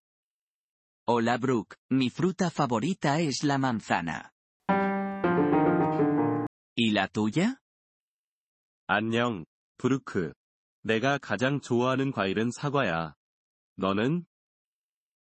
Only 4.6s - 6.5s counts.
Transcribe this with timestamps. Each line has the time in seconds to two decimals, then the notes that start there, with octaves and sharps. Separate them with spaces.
4.69 G3
5.24 F3
5.37 D3
5.52 D#3
5.66 F3
5.80 D#3
5.99 D3
6.18 A#2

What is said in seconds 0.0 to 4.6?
Hola Brooke, mi fruta favorita es la manzana.